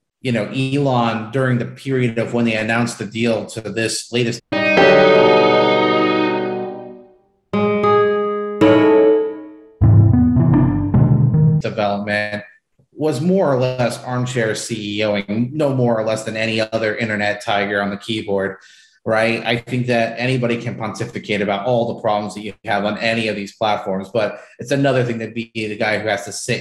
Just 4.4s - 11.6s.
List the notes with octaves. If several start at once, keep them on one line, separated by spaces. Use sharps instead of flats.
G3 D#4
D3 F#3 G4
B2
G#3
G#4
C#4 D#4 E4 A4
E2 G#2 C3 E3
B3
C3 E3
G1 C#3 D4
B2 D3 D#3 G#3
D#3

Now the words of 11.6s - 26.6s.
development was more or less armchair CEOing, no more or less than any other internet tiger on the keyboard, right? I think that anybody can pontificate about all the problems that you have on any of these platforms, but it's another thing to be the guy who has to sit